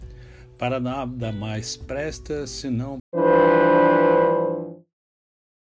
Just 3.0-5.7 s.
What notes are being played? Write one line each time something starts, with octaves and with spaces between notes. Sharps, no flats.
G2 E3 F3 D4 B4 C5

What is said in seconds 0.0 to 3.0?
Para nada mais presta senão